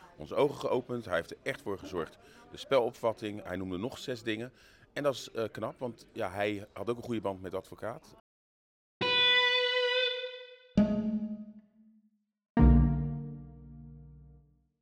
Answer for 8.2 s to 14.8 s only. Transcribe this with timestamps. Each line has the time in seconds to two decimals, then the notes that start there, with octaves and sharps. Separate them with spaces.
9.02 B4
10.77 G#3 A3
12.57 B1 D3 A#3